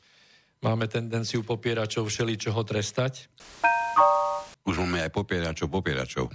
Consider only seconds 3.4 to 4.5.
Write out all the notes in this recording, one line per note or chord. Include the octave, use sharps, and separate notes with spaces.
F5 A#5 G6 D#7
D5 G5 A#5 C#6 D#6